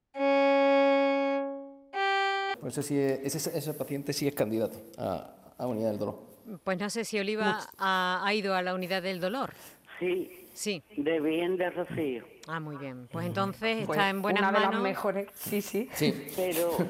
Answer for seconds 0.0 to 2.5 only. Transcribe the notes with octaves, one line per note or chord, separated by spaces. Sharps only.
C#4
G4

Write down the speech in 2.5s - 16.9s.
Pues ese, ese, paciente sí es candidato a, a unidad del dolor. Pues no sé si Oliva ha, ido a la unidad del dolor. Sí. Sí. De bien de Rocío. Ah, muy bien. Pues entonces está pues en buenas una manos. de las mejores. Sí, sí. Sí. Pero